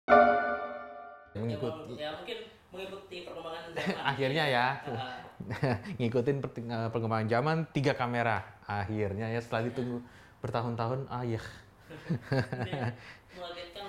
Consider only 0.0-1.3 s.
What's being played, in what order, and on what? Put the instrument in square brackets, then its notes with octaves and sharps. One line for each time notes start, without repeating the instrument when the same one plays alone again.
[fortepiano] D5 F5 F#5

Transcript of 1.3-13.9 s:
mengikuti ya mungkin mengikuti perkembangan zaman. akhirnya ya Ah, ngikutin eh, perkembangan zaman tiga kamera akhirnya ya setelah ditunggu bertahun-tahun ah Dan mengagetkan